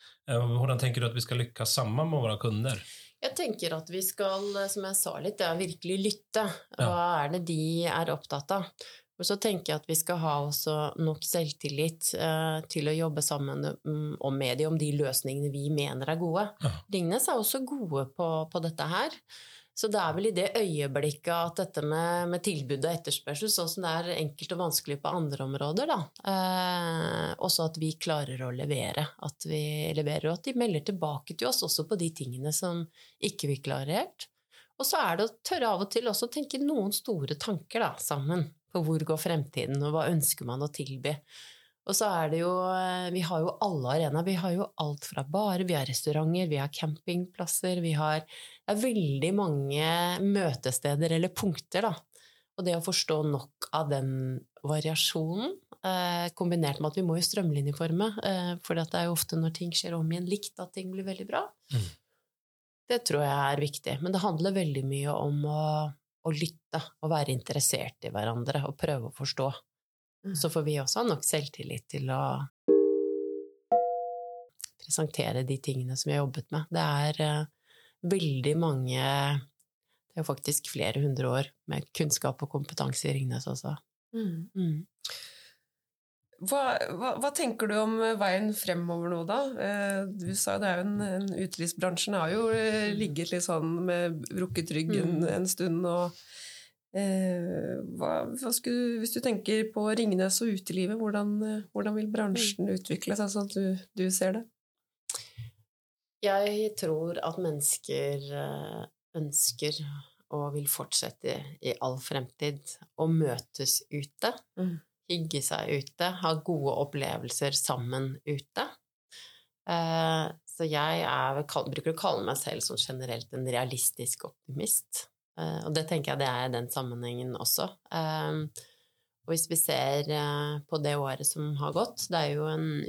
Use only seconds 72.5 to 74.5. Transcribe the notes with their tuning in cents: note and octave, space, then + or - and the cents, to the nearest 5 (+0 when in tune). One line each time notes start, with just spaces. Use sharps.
D#4 -5 G4 +40 A#4 +0
B4 +0 F5 +0